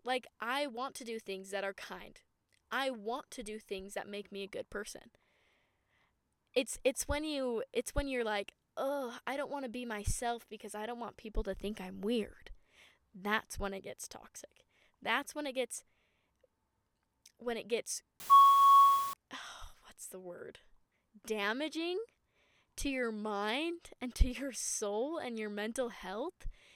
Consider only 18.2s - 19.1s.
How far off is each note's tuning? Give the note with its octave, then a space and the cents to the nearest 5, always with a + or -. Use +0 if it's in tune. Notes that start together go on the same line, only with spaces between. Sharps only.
C#6 +0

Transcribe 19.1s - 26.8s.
oh, what's the word? damaging to your mind and to your soul and your mental health